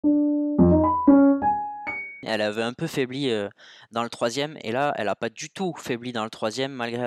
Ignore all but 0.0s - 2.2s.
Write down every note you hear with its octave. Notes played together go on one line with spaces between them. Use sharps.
D4
F2
D#4
B5
C#4
G#5
C#7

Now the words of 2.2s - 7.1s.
Elle avait un peu faibli euh, dans le troisième et là, elle a pas du tout faibli dans le troisième malgré